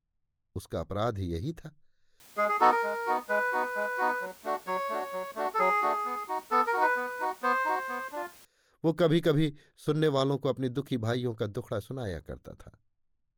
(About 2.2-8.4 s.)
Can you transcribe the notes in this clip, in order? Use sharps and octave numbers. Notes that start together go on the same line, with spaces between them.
G#3 G#4
G#4
B3 D#4 F#4 A4
A#4
G#3
B3 D#4 F#4
G#3 B4
B3 D#4 F#4
G#3
B3 D#4 F#4
F#3
A3 D4 F#4
F#3 C#5
A3 D4 F#4
F#3
A3 D4 F#4
A4
F#3 G#4
A3 D4 F#4
B3
D#4 F#4
B3 A4
A#4
D#4 F#4
B4
B3
D#4 F#4
B3 C5
D#4 F#4
B3
D4 F4